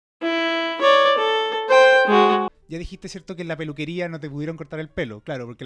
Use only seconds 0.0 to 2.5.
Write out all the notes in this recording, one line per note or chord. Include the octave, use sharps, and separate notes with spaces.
E4
C#5 D5
A4
C5 G5
G#3 F#4